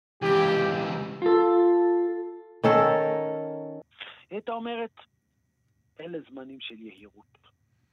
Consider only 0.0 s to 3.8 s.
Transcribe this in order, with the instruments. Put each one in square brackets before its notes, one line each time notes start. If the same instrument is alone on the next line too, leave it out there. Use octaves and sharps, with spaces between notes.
[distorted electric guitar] C#2 E3 [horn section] G4
[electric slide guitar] F4 A4
[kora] D#3 C#4 A4 A#4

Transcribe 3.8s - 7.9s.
היא הייתה אומרת, אלה זמנים של יהירות.